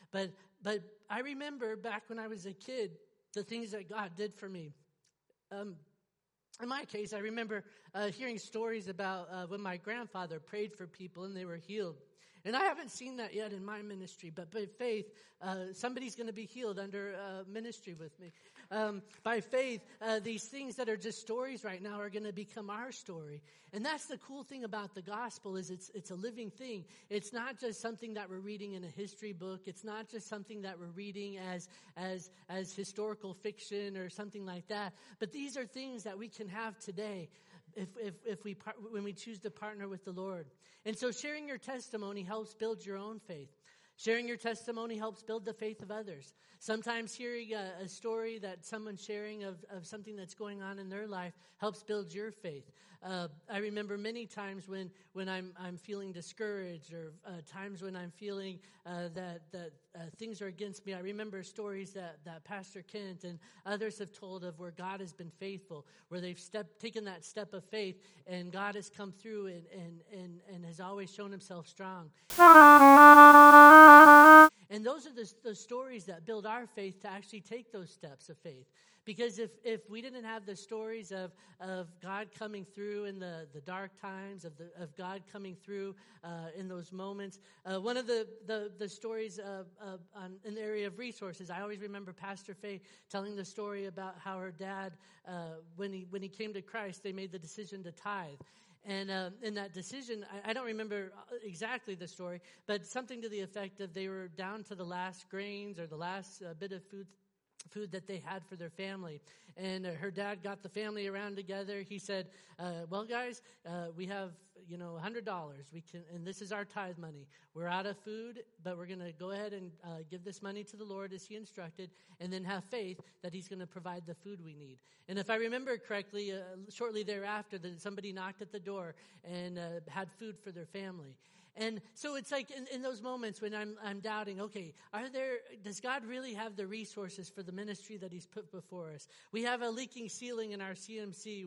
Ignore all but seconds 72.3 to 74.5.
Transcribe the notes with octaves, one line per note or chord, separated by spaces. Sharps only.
F4
E4
D#4
D4
C#4
D4
D4
D4
D4
D#4
D4
D#4
D4
D#4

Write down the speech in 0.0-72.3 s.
But, but I remember back when I was a kid, the things that God did for me. Um, in my case, I remember uh, hearing stories about uh, when my grandfather prayed for people and they were healed. And I haven't seen that yet in my ministry, but by faith, uh, somebody's going to be healed under uh, ministry with me. Um, by faith, uh, these things that are just stories right now are going to become our story. And that's the cool thing about the gospel is it's, it's a living thing. It's not just something that we're reading in a history book. It's not just something that we're reading as, as, as historical fiction or something like that. But these are things that we can have today if, if, if we, when we choose to partner with the Lord. And so sharing your testimony helps build your own faith. Sharing your testimony helps build the faith of others. Sometimes hearing a, a, story that someone's sharing of, of something that's going on in their life helps build your faith. Uh, I remember many times when, when I'm, I'm feeling discouraged or uh, times when I'm feeling uh, that, that uh, things are against me. I remember stories that, that Pastor Kent and others have told of where God has been faithful, where they've step, taken that step of faith and God has come through and, and, and, and has always shown himself strong.